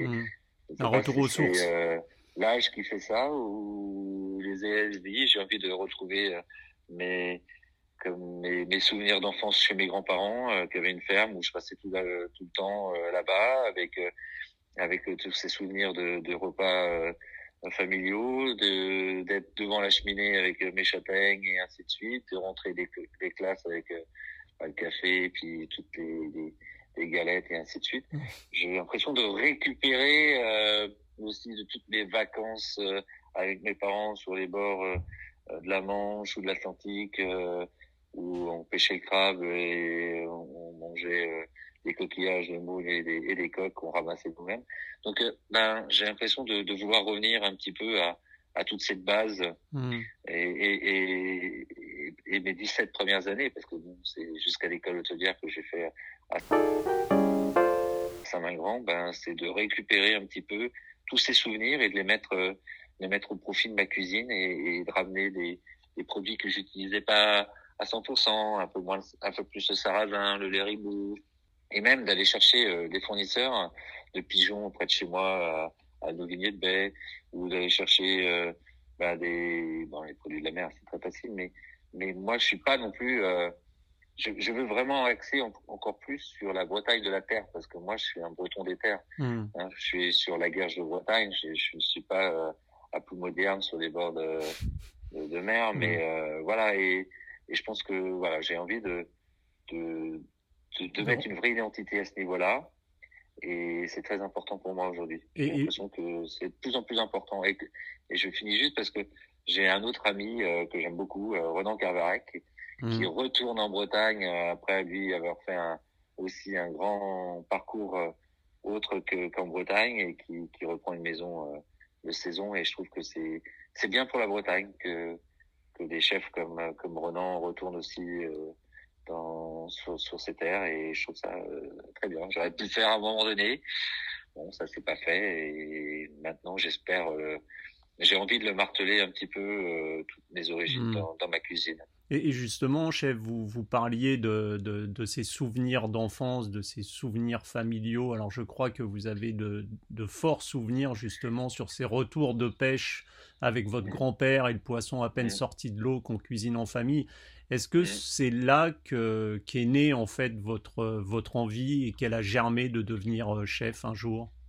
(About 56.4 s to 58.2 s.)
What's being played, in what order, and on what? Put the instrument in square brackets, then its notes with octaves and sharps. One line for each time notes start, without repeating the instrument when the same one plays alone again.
[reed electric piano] D#4 F4 G#4 A4 D5
F#4 G4 A#4 G5
G3 C#4 E4 G#4 D5 D#5
F4 A4 C5 D5